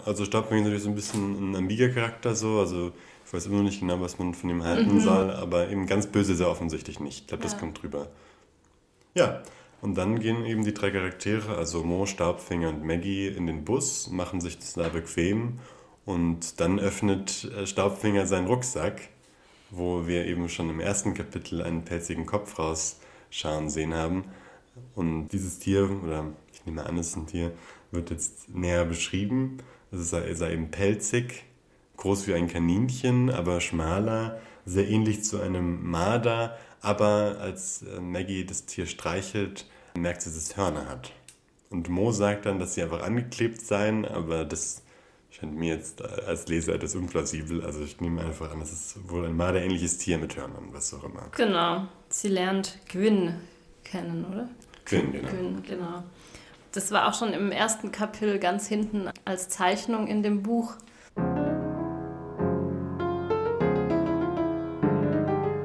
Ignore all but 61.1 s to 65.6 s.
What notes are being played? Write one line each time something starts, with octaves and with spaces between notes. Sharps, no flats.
E2 C#3 F3 G#3
D4
D#4
D#4
E4
F#2 C#3 F3 G#3
F4
A4
A#4
E2 C#3 F3 G#3 G#4
G#4
E4
E4
F4
E4
G2 D3 F3 G#3
D4
D#4
G4
G#4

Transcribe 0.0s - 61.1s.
Also Staubfinger ist natürlich so ein bisschen ein ambiger Charakter so. Also ich weiß immer noch nicht genau, was man von ihm halten mhm. soll, aber eben ganz böse sehr offensichtlich nicht. Ich glaube, das ja. kommt drüber. Ja, und dann gehen eben die drei Charaktere, also Mo, Staubfinger und Maggie, in den Bus, machen sich das da bequem und dann öffnet äh, Staubfinger seinen Rucksack, wo wir eben schon im ersten Kapitel einen pelzigen Kopf rausschauen sehen haben. Und dieses Tier, oder ich nehme an, es ist ein Tier, wird jetzt näher beschrieben. Es sei eben pelzig, groß wie ein Kaninchen, aber schmaler, sehr ähnlich zu einem Marder, aber als äh, Maggie das Tier streichelt, merkt sie, dass es Hörner hat. Und Mo sagt dann, dass sie einfach angeklebt seien, aber das scheint mir jetzt als Leser etwas unplausibel. Also ich nehme einfach an, das ist wohl ein marderähnliches Tier mit Hörnern, was auch immer. Genau. Sie lernt Gwyn kennen, oder? Gwyn, genau. Gwyn, genau. Das war auch schon im ersten Kapitel ganz hinten als Zeichnung in dem Buch.